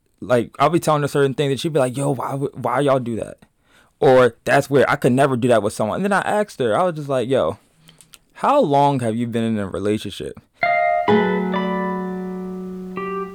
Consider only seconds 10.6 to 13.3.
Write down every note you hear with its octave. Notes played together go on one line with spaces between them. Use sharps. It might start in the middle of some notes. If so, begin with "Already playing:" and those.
D#5 F5
F#3 A3 G#4 A4 B4 B5
D5 B5
G4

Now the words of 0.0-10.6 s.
like i'll be telling her certain things and she'd be like yo why why y'all do that? Or that's weird. I could never do that with someone. And then i asked her i was just like yo how long have you been in a relationship?